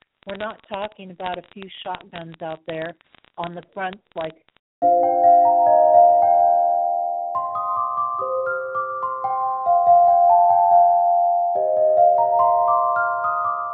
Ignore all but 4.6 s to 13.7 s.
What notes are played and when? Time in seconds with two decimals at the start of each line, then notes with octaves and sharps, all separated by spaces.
4.82 D4 F4 C5 F5
5.03 G5
5.24 F5
5.45 A#5
5.66 D#5
5.94 F5
6.22 G5
7.35 C6
7.55 D#6
7.77 D6
7.97 D6
8.19 G4 C5 D#6
8.46 F6
8.75 D6
9.03 C6
9.24 G5
9.66 F5
9.87 F5
10.08 G5
10.30 A5
10.50 G5
10.71 F5
11.55 G4 C5 D#5
11.77 D#5
11.97 F5
12.18 A#5
12.39 C6
12.68 D6
12.96 F6
13.24 D#6
13.45 D6